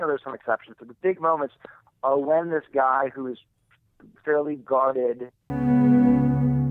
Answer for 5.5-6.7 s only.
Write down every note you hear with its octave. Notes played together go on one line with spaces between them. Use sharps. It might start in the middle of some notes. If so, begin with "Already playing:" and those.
Already playing: C#2 C#3 B3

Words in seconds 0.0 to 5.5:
know, there's some exceptions, but the big moments are when this guy who is fairly guarded